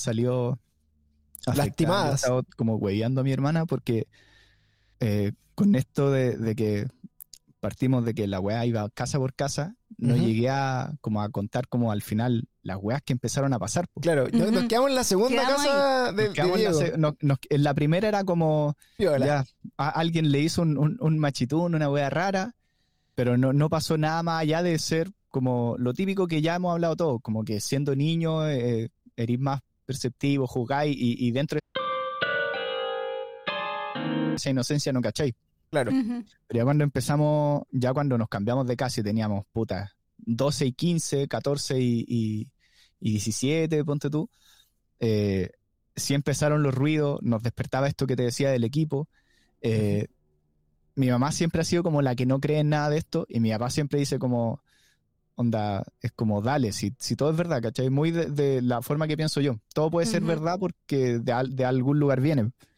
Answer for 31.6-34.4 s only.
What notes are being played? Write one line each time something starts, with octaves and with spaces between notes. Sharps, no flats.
C5 D6
A#4 C#5 D5 E5 F#6
G#4 A#4 C5 G5
G#4 D5 G#5 A5 C6
D#3 E3 A#3 C4